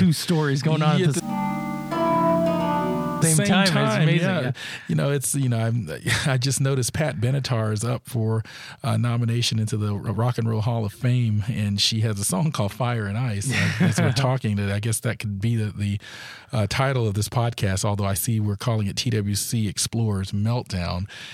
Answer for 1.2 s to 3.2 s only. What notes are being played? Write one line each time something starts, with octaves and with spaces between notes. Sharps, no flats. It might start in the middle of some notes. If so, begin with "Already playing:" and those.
Already playing: D3 G3 A#3 D#4
D4
F#2 C#3 F3 A#3 D4 E4
D#4
D4
D#3 F#3 B3 D#4 F#4